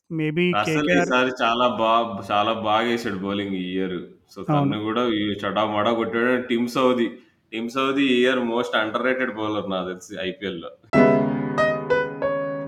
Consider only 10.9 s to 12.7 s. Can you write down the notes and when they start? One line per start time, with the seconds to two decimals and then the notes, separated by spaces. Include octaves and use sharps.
10.93 D#2 C#3 G#3 B3 E5
11.58 D#5
11.90 B4
12.22 C#5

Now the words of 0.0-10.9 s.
మేబీ అసలు కేకేఆర్ ఈసారి చాలా బా చాలా బాగేసాడు బౌలింగ్ ఈ ఇయర్. సో, అవును. తను గూడా ఈ చటామడా కొట్టాడు. టిమ్ సౌదీ, టిమ్ సౌదీ ఈ year most underrated bowler నాకు తెలిసి ఐపీఎల్‌లో.